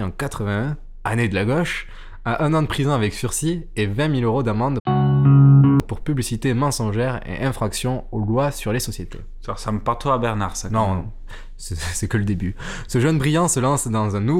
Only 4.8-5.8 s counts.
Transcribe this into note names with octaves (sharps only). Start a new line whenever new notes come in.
C#2 F#4
C#3
C#3